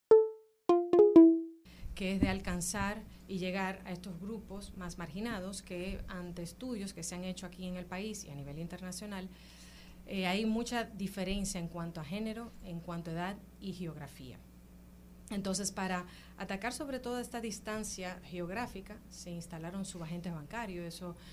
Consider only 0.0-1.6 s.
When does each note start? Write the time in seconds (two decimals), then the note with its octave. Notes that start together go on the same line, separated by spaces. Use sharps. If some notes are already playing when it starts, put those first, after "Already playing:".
0.11 A4
0.69 F4
0.93 F4
0.99 G#4
1.16 E4